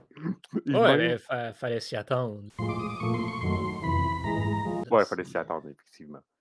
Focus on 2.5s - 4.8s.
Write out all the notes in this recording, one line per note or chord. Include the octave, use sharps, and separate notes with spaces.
A2 F3 G#3 C6
D6
D#6
D6
A#2 F3 A3 C#6
C6
C#6
F#2 D#3 F#3 A3 C6
F2 C3 E3 B5
G#2 E3 G#3 A#5
F3 G#3